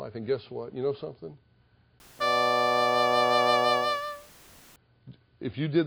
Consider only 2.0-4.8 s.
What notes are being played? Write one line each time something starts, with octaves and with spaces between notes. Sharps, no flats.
B2 D5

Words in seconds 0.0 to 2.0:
life. And guess what? You know something?